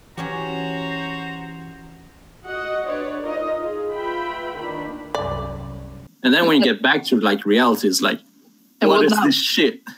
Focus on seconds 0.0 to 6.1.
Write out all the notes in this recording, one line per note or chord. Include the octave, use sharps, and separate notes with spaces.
E3 F#3 C#4 F#4 G4 C5 A#5
F#4 D#5 F#5
D4 B4 C#5 D5
D#4 F4 A#4 D#5
F4 G#4
F4 B4 E5 G5 B5
D#3 A#3 D4 B5
C2 F#2 D5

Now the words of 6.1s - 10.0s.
and then when you get back to like reality, it's like, And what what is now? this shit?